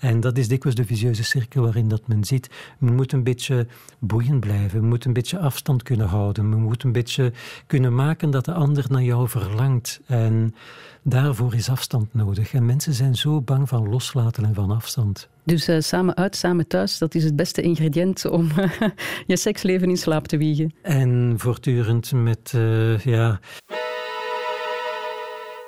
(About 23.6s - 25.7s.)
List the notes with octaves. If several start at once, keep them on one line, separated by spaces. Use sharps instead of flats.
A4 B4 D#5 A#5 B5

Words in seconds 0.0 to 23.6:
En dat is dikwijls de visieuze cirkel waarin dat men ziet. We moeten een beetje boeiend blijven, we moeten een beetje afstand kunnen houden, we moeten een beetje kunnen maken dat de ander naar jou verlangt. En daarvoor is afstand nodig. En mensen zijn zo bang van loslaten en van afstand. Dus uh, samen uit, samen thuis, dat is het beste ingrediënt om je seksleven in slaap te wiegen. En voortdurend met uh, ja,